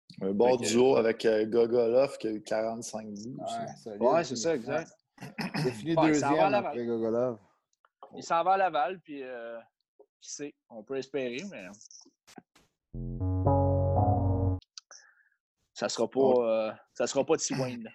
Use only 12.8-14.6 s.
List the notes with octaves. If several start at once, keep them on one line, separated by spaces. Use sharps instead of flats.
F1
F#2
F#1 F#2 C#3
B1 G#2
G1 A#2